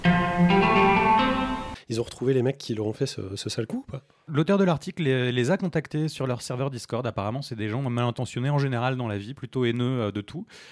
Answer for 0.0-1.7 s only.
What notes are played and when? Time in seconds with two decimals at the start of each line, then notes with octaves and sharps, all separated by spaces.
0.05 F3
0.50 G3
0.62 A3
0.76 G3
0.96 A3
1.19 C4